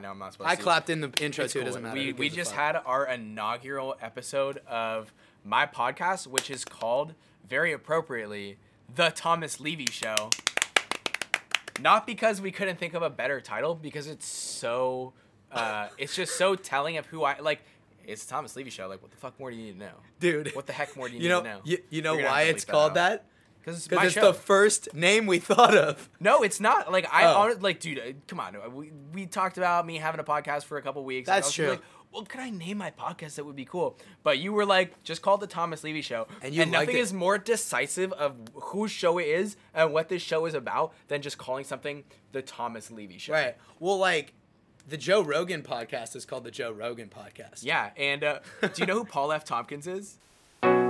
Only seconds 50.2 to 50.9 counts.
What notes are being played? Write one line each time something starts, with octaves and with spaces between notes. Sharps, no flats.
B2 F#3 C#4 F#4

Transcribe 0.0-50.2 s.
I know I'm not supposed I to. I clapped in the intro It's too, it doesn't matter. We, we just had our inaugural episode of my podcast, which is called, very appropriately, The Thomas Levy Show. Not because we couldn't think of a better title, because it's so, uh, it's just so telling of who I, like, it's Thomas Levy Show. Like, what the fuck more do you need to know? Dude. What the heck more do you, You need know, to know? you, you know why it's called that? Because it's it's the first name we thought of. No, it's not. Like I, Oh. hon- like, dude, uh, come on. We, we talked about me having a podcast for a couple weeks. and I That's was true. Like, well, could I name my podcast that would be cool? But you were like, just call the Thomas Levy Show. And you liked nothing it. is more decisive of whose show it is and what this show is about than just calling something the Thomas Levy Show. Right. Well, like, the Joe Rogan podcast is called the Joe Rogan podcast. Yeah, and uh, do you know who Paul F. Tompkins is?